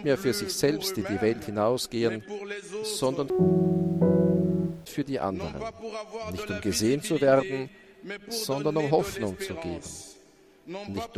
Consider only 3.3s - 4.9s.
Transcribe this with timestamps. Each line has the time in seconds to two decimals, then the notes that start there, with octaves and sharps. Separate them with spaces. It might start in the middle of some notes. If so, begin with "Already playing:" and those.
Already playing: F#4
3.39 F#2 E3
4.01 F#2 E3 B4